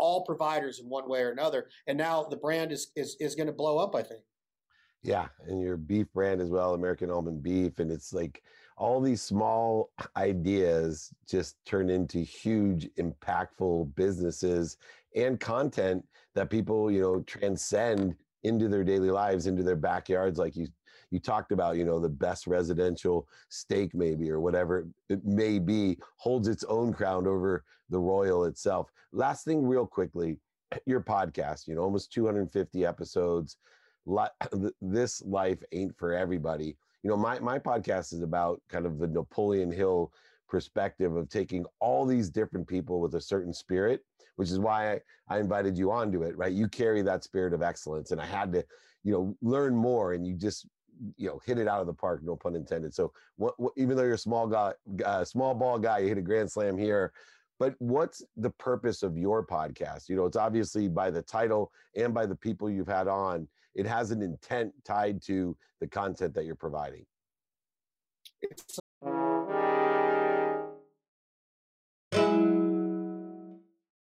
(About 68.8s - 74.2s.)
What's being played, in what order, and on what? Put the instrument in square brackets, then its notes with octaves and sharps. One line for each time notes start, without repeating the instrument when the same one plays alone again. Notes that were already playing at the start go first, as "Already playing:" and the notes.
[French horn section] C#3 E3
D#3 G3 C#4 G#4
[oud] F#3 G#3 E4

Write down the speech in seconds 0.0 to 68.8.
all providers in one way or another. And now the brand is is is going to blow up, I think. Yeah, and your beef brand as well, American Almond Beef, and it's like all these small ideas just turn into huge, impactful businesses and content that people, you know, transcend into their daily lives, into their backyards. Like you, you talked about, you know, the best residential steak, maybe or whatever it may be, holds its own crown over the Royal itself. Last thing, real quickly, your podcast, you know, almost 250 episodes this life ain't for everybody. You know, my my podcast is about kind of the Napoleon Hill perspective of taking all these different people with a certain spirit, which is why I, I invited you onto it, right? You carry that spirit of excellence, and I had to, you know, learn more, and you just you know hit it out of the park no pun intended so what, what, even though you're a small guy uh, small ball guy you hit a grand slam here but what's the purpose of your podcast? You know it's obviously by the title and by the people you've had on it has an intent tied to the content that you're providing. It's